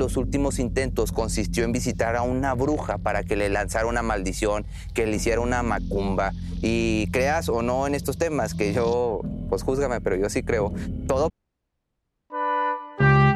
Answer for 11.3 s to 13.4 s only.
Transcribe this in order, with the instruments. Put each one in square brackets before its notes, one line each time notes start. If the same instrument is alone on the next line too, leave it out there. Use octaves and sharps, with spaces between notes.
[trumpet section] D4 B4 B5
[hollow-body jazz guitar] C#2 [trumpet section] G4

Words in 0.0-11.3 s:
los últimos intentos consistió en visitar a una bruja para que le lanzara una maldición, que le hiciera una macumba. Y creas o no en estos temas, que yo, pues júzgame, pero yo sí creo, todo